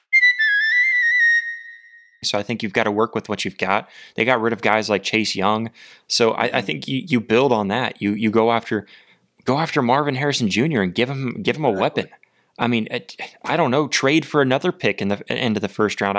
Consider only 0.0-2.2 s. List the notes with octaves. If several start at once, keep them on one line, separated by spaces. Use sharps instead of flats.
C7
B6
A6
G#6
A6
B6
C7
B6
A#6
B6
A#6